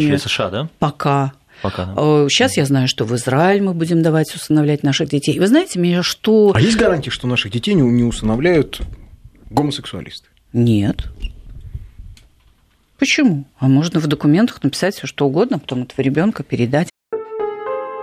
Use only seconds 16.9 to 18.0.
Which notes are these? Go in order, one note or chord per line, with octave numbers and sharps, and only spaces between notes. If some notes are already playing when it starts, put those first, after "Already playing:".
A4
G#4
C5